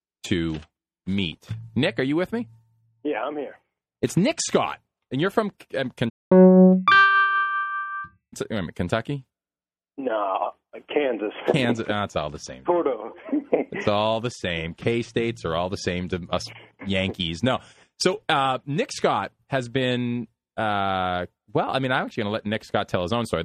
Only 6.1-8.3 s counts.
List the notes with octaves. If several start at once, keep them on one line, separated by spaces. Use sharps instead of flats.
F#3
D6 G6